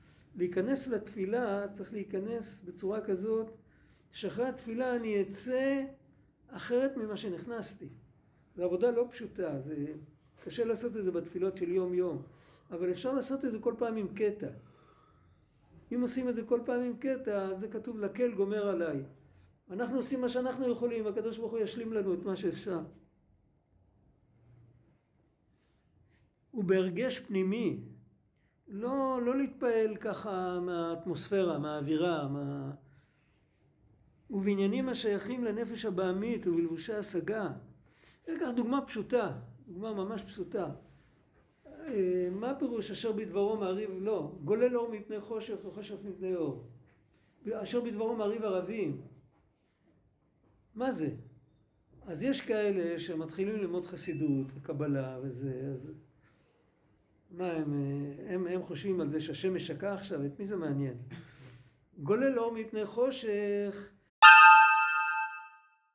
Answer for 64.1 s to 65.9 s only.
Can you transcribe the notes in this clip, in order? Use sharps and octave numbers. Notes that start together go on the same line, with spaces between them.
A5 D#6 F6 G6 E7